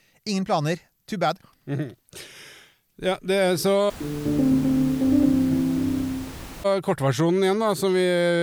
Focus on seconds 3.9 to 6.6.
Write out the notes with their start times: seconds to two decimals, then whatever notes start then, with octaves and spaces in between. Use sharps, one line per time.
4.00 D3
4.25 D2 D4
4.38 C4
4.50 D2
4.64 C4
4.75 D3
5.01 G2 C4
5.12 D4
5.23 E3 C4
5.51 E3
5.76 G2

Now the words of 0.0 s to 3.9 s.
ingen planer. Too bad. Ja, det er Så